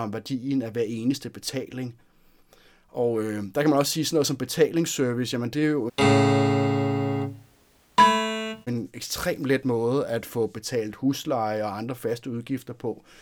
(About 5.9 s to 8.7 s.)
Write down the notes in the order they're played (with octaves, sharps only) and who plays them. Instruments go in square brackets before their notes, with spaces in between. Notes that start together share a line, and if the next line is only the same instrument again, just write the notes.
[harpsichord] A2 C#3
[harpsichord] A3 [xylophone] B5 G#6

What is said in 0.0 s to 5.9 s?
om værdien af hver eneste betaling. Og øh, der kan man også sige sådan noget som betalingsservice, jamen det er jo